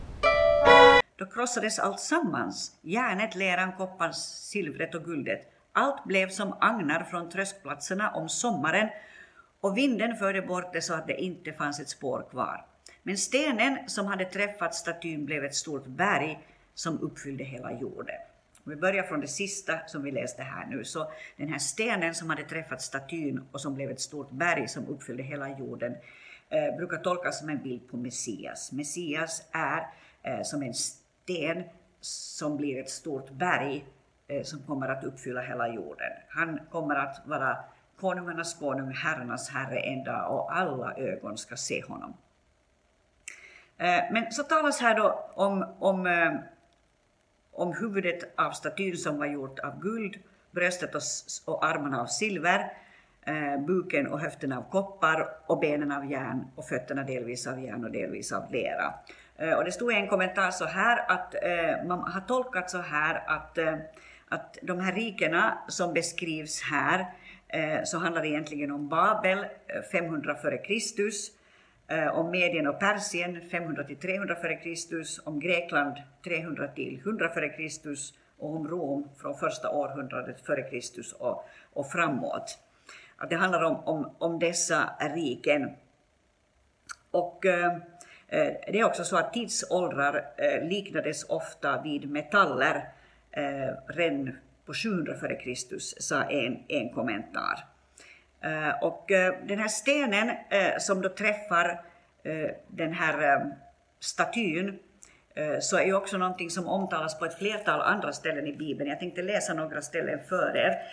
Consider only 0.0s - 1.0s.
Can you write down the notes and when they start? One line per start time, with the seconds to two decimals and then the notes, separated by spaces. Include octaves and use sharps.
0.23 D5 E5
0.64 C#4 B4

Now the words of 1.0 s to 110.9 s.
Då krossades allt sammans, järnet, leran, kopparn, silvret och guldet. Allt blev som agnar från tröskplatserna om sommaren och vinden förde bort det så att det inte fanns ett spår kvar. Men stenen som hade träffat statyn blev ett stort berg som uppfyllde hela jorden. Om vi börjar från det sista som vi läste här nu, så den här stenen som hade träffat statyn och som blev ett stort berg som uppfyllde hela jorden, eh, brukar tolkas som en bild på Messias. Messias är eh, som en sten som blir ett stort berg eh, som kommer att uppfylla hela jorden. Han kommer att vara konungarnas konung, herrarnas herre en dag och alla ögon ska se honom. Eh, men så talas här då om, om, eh, om huvudet av statyn som var gjort av guld, bröstet och, och armarna av silver, eh, buken och höfterna av koppar och benen av järn och fötterna delvis av järn och delvis av lera. Eh, och det stod i en kommentar så här att man har tolkat så här att, att de här rikena som beskrivs här Eh, så handlar det egentligen om Babel eh, 500 f.Kr eh, om Medien och Persien 500 till 300 f.Kr., om Grekland 300 till 100 f.Kr. och om Rom från första århundradet f.Kr. Och, och framåt. Att det handlar om, om, om dessa riken. Och eh, eh, det är också så att tidsåldrar eh, liknades ofta vid metaller eh, redan på 700 f.Kr. sa en, en kommentar. Eh, och eh, den här stenen eh, som då träffar den här statyn så är ju också någonting som omtalas på ett flertal andra ställen i Bibeln. Jag tänkte läsa några ställen för er.